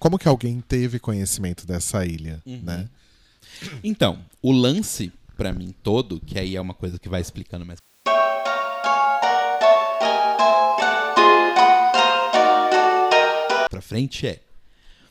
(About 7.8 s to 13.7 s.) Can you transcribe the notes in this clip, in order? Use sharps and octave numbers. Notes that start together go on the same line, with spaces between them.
C#5 E5 G5
C#5 F5 A#5
C#5 F5 G#5
A#4 D5 F#5 A#5
C#5 E5 A5
G4 A#4 D#5 G#5
C5 E5 G#5
A4 D5 F#5
F4 G#4 C5 D#5
D5 F#5 B5 D#6
C5 F5 A#5 D#6
D#4 F#4 A#4 D5
F#4 A4 D5
A#4 D#5 G5 A#5
G4 B4 E5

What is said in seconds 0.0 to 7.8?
Como que alguém teve conhecimento dessa ilha, Uhum. né? Então, o lance, pra mim, todo, que aí é uma coisa que vai explicando mais